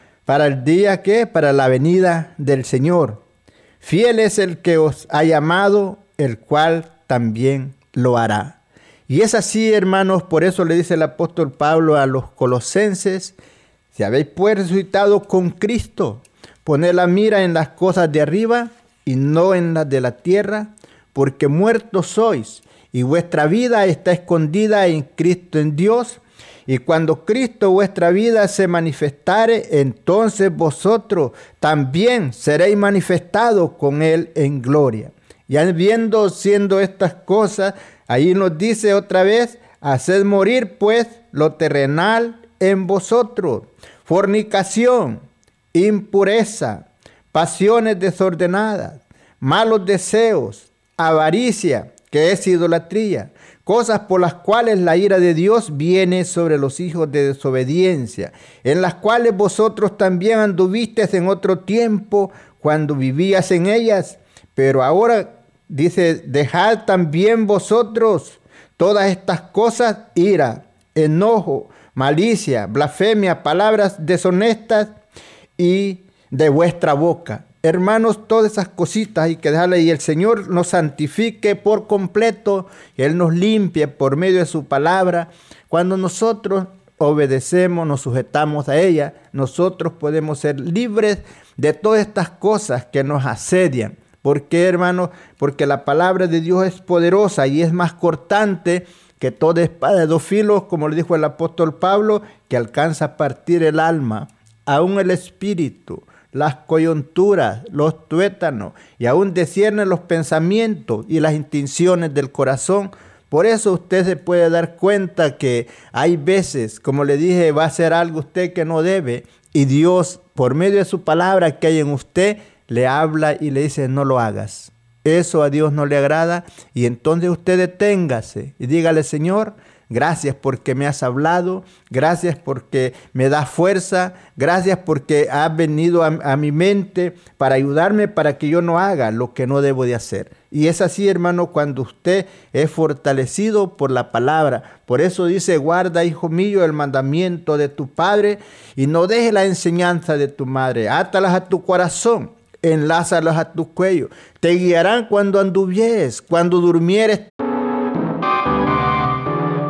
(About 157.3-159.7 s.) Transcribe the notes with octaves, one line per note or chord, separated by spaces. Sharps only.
B3 C#4 G#4 A4
E3 F3 A3 C4 D#4
F#4 D5 G5 C6 D6 D#6
D2 G3 B3 D4 B4 G#5
D2 C3 D#5 F#5 C6 D6
D3 E3 F#4 G#4 D5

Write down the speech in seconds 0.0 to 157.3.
para el día que, para la venida del Señor. Fiel es el que os ha llamado, el cual también lo hará. Y es así, hermanos, por eso le dice el apóstol Pablo a los colosenses, si habéis pues resucitado con Cristo, poned la mira en las cosas de arriba y no en las de la tierra, porque muertos sois y vuestra vida está escondida en Cristo en Dios. Y cuando Cristo vuestra vida se manifestare, entonces vosotros también seréis manifestados con Él en gloria. Y viendo, siendo estas cosas, ahí nos dice otra vez, haced morir pues lo terrenal en vosotros, fornicación, impureza, pasiones desordenadas, malos deseos, avaricia, que es idolatría, cosas por las cuales la ira de Dios viene sobre los hijos de desobediencia, en las cuales vosotros también anduvisteis en otro tiempo cuando vivías en ellas, pero ahora dice, dejad también vosotros todas estas cosas, ira, enojo, malicia, blasfemia, palabras deshonestas y de vuestra boca Hermanos, todas esas cositas hay que dejarle y el Señor nos santifique por completo, Él nos limpie por medio de su palabra. Cuando nosotros obedecemos, nos sujetamos a ella, nosotros podemos ser libres de todas estas cosas que nos asedian. ¿Por qué, hermanos? Porque la palabra de Dios es poderosa y es más cortante que toda espada de dos filos, como le dijo el apóstol Pablo, que alcanza a partir el alma, aún el espíritu las coyunturas, los tuétanos y aún desciernen los pensamientos y las intenciones del corazón. Por eso usted se puede dar cuenta que hay veces, como le dije, va a hacer algo usted que no debe y Dios, por medio de su palabra que hay en usted, le habla y le dice, no lo hagas. Eso a Dios no le agrada y entonces usted deténgase y dígale, Señor, Gracias porque me has hablado, gracias porque me das fuerza, gracias porque has venido a, mi mente para ayudarme para que yo no haga lo que no debo de hacer. Y es así, hermano, cuando usted es fortalecido por la palabra. Por eso dice, guarda, hijo mío, el mandamiento de tu padre y no deje la enseñanza de tu madre. Átalas a tu corazón enlázalos a tu cuello. Te guiarán cuando anduvieres, cuando durmieres